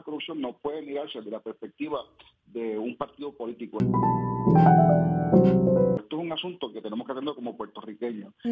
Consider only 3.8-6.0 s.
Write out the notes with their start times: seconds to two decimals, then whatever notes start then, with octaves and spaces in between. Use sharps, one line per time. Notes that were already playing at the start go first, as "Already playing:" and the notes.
Already playing: C2 B2 F#3
3.94 B5
4.03 A5
4.46 E1 E2 D3 F#3
4.55 G5
4.66 F#5
4.78 E5
4.89 D5
5.32 C2 C3 F#3 C5
5.67 C5
5.76 B4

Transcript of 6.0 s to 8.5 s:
Esto es un asunto que tenemos que atender como puertorriqueños